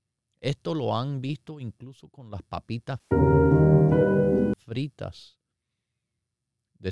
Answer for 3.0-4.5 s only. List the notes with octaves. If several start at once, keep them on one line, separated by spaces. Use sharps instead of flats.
E1 D#2 C#3 A#4
D#2 D#3 G3
D#2 D#3 G3 B4
B2 G#3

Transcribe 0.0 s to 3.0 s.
Esto lo han visto incluso con las papitas